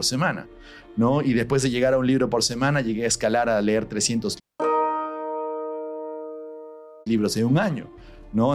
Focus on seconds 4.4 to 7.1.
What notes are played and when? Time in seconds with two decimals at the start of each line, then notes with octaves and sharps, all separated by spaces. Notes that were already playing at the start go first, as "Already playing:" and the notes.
4.60 D#4 A#4 D#5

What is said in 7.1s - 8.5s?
libros en un año. ¿No?